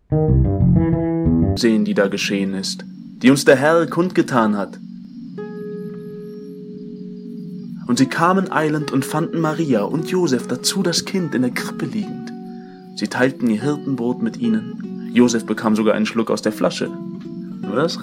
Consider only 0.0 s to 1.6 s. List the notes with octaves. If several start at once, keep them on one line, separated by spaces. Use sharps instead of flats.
D#3
C2
G2
F1
E3
E3
E2
G2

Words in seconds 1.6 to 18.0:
sehen, die da geschehen ist, die uns der Herr kundgetan hat. Und sie kamen eilend und fanden Maria und Josef dazu das Kind in der Krippe liegend. Sie teilten ihr Hirtenbrot mit ihnen. Josef bekam sogar einen Schluck aus der Flasche. Nur das